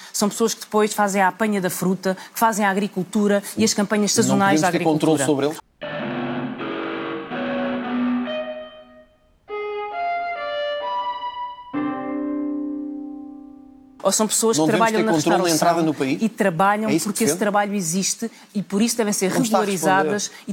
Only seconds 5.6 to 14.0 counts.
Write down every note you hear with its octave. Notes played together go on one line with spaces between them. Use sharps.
A2 D3 D#3 A3 C#4 D5
C#3 A3 B3 C4 F4
E4 G#4 A#4
A3 B3 F#4 A4 B4 C#5
B3 G4
D#5
G#4
F5
D5
B5
C4 D4 G4 C5